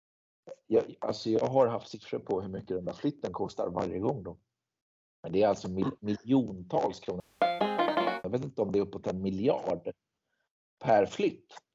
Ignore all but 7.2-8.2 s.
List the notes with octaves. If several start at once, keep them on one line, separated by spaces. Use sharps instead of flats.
F3 F5
G#3 C4 G#4
D#3 F4
D#4
F#3 A#3 C#4 F4
F#4